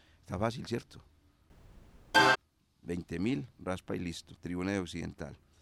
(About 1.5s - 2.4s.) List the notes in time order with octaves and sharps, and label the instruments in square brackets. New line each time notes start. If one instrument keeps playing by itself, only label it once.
[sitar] G#2 C3 [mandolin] C5 A5 G6